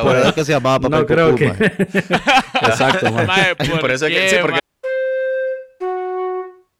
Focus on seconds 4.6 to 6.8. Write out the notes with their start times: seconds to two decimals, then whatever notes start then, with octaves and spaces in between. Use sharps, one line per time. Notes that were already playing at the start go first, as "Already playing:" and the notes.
4.84 C5
5.80 F#4